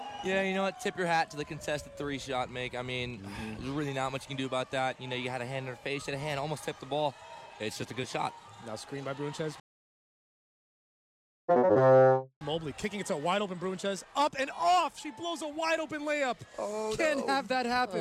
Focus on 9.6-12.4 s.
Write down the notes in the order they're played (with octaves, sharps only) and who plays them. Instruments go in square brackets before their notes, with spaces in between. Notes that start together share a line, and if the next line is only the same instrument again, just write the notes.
[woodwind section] F3
B2
F#3
G#2
C3